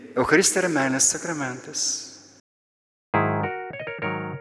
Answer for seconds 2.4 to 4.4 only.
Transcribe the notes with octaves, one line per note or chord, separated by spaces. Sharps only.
G#2 D#3 F#3 E4 G#4
F#4 A#4
C#5
D#5
A#4 C#5
G#2 D#3 F#3 A#4 C#5